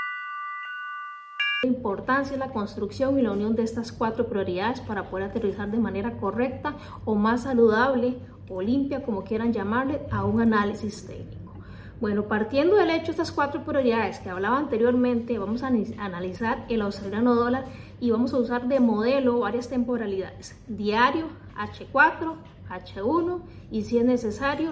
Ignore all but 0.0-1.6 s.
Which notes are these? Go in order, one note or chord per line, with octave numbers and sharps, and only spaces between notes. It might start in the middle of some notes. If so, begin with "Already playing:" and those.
Already playing: D6 F#6 B6 F7
F#6 B6 F7
G#6 D7 F7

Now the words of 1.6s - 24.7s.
importante es la construcción y la unión de estas cuatro prioridades para poder aterrizar de manera correcta o más saludable o limpia, como quieran llamarle, a un análisis técnico. Bueno, partiendo del hecho de estas cuatro prioridades que hablaba anteriormente, vamos a analizar el australiano dólar y vamos a usar de modelo varias temporalidades, diario, H4, H1 y si es necesario